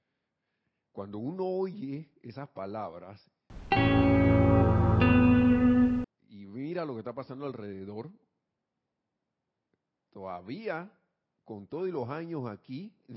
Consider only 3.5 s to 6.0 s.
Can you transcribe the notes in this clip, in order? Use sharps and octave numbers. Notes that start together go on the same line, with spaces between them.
A1 F2 C#4 G4
B3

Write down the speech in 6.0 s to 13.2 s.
y mira lo que está pasando alrededor, todavía con todos los años aquí,